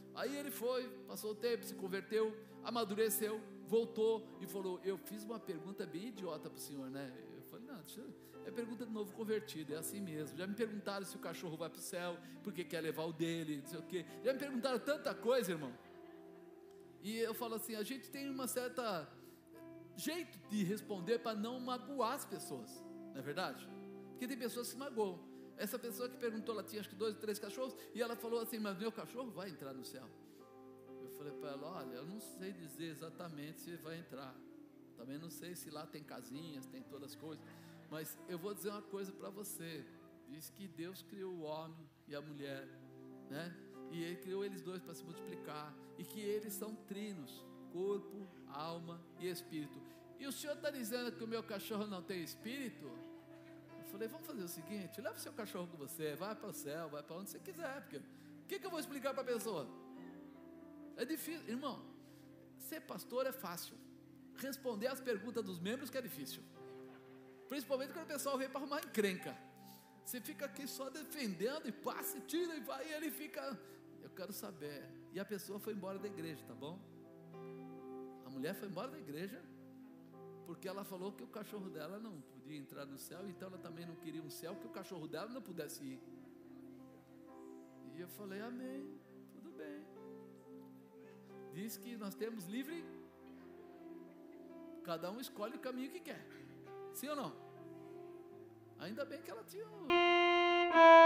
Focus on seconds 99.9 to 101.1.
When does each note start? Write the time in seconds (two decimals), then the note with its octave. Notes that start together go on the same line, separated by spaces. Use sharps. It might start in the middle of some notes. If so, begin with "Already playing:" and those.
Already playing: F4
100.72 E4